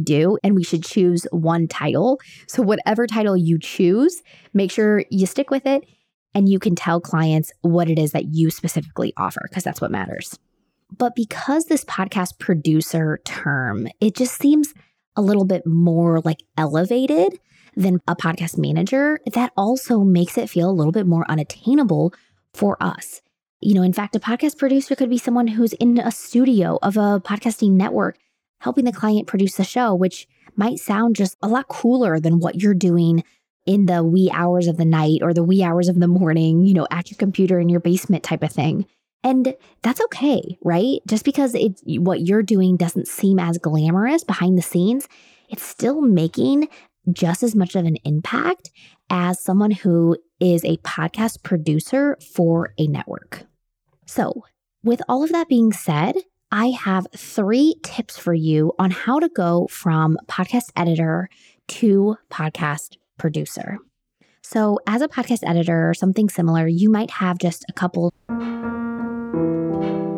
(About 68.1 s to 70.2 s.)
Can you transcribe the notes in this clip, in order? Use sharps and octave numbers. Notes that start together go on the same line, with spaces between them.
A#3
A#3
A#3
E3
G3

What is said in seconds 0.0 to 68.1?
do and we should choose one title. So, whatever title you choose, make sure you stick with it and you can tell clients what it is that you specifically offer because that's what matters. But because this podcast producer term, it just seems a little bit more like elevated than a podcast manager, that also makes it feel a little bit more unattainable for us. You know, in fact, a podcast producer could be someone who's in a studio of a podcasting network helping the client produce the show, which might sound just a lot cooler than what you're doing in the wee hours of the night or the wee hours of the morning, you know, at your computer in your basement type of thing. And that's okay, right? Just because it's what you're doing doesn't seem as glamorous behind the scenes, it's still making just as much of an impact as someone who is a podcast producer for a network. So, with all of that being said, I have three tips for you on how to go from podcast editor to podcast producer. So, as a podcast editor or something similar, you might have just a couple